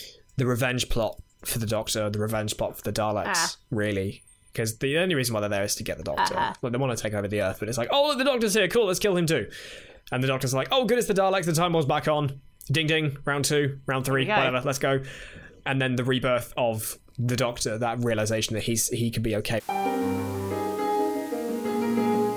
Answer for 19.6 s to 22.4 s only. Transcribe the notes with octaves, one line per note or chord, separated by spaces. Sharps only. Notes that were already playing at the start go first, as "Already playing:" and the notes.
G3 G5
C4 A#4
G2
G2
G3
D#4 G#4
D#4
D#4 G#4
D#4
D#4
A#3
G#3
A#2 G#4
A#2 A#4
G#3 G#4
G#3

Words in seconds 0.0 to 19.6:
The revenge plot for the Doctor, the revenge plot for the Daleks, Ah. really. Because the only reason why they're there is to get the Doctor. Uh-huh. Like they want to take over the Earth, but it's like, oh, look, the Doctor's here, cool, let's kill him too. And the Doctor's like, oh, good, it's the Daleks, the Time War's back on. Ding ding, round two, round three, There we go. whatever, let's go. And then the rebirth of the Doctor, that realization that he's he can be okay